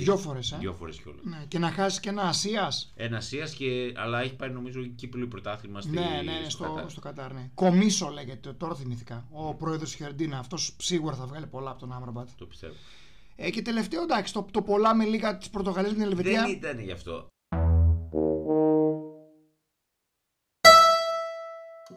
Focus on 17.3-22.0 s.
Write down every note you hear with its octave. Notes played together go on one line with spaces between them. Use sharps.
E2
D#2
D#3
E5